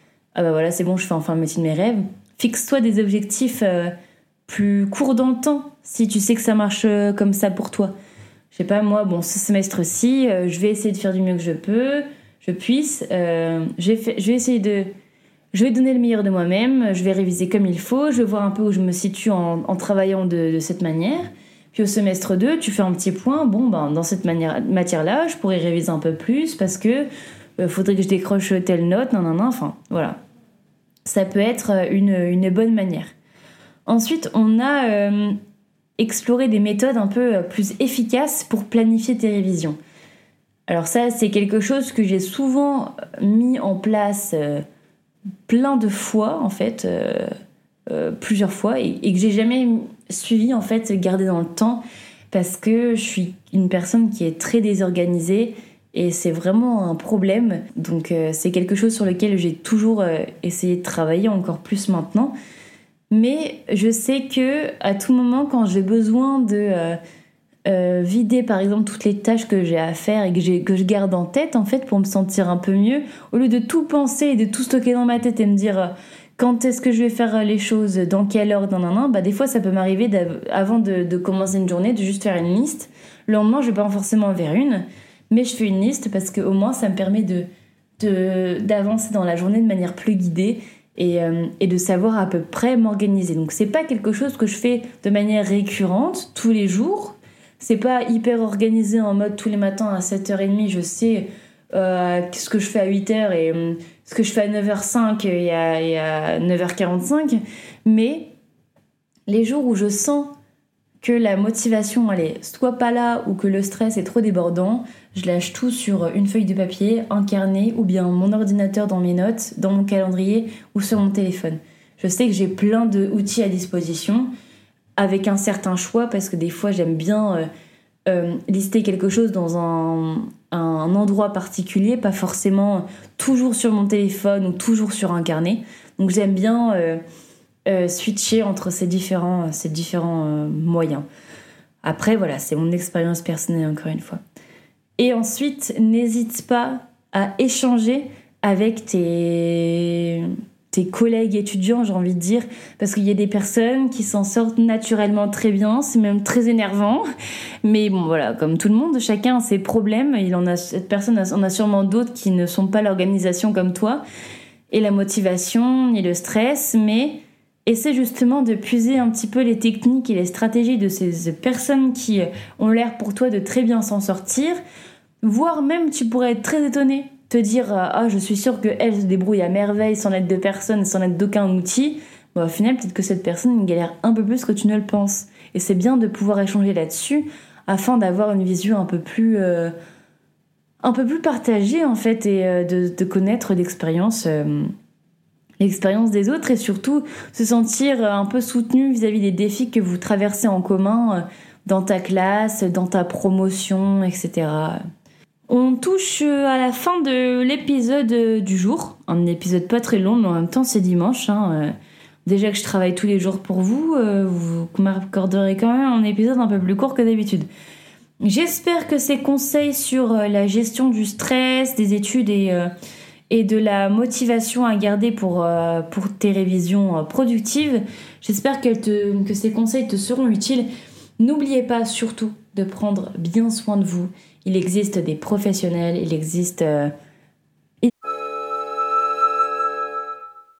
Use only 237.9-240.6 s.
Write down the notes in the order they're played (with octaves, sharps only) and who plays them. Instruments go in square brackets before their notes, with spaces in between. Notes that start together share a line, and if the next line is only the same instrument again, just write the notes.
[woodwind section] D2 G#5 E6